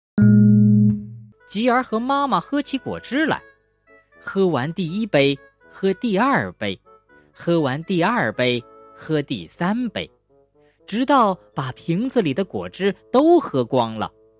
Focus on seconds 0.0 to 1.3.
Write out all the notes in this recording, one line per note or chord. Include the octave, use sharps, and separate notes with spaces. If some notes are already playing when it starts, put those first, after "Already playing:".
A#2 G#3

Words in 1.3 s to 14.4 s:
吉儿和妈妈喝起果汁来，喝完第一杯，喝第二杯，喝完第二杯，喝第三杯，直到把瓶子里的果汁都喝光了，